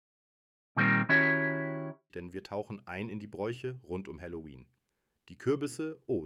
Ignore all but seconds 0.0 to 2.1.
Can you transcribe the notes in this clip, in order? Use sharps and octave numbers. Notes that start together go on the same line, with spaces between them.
A#2 D#3 G3 A#3 C4
D#3 C#4 E4 F#4 G4 C#5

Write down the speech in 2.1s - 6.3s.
denn wir tauchen ein in die Bräuche rund um Halloween. Die Kürbisse, oh,